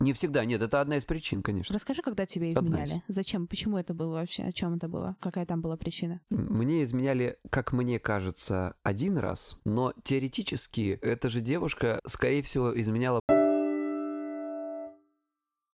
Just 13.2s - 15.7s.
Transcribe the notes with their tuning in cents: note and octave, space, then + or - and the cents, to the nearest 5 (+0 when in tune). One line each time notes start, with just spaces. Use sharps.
D4 +25 G4 +0 E5 +0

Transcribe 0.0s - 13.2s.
Не всегда, нет, это одна из причин, конечно. Расскажи, когда тебе изменяли? Зачем? Почему это было вообще? О чем это было? Какая там была причина? Мне изменяли, как мне кажется, один раз, но теоретически эта же девушка, скорее всего, изменяла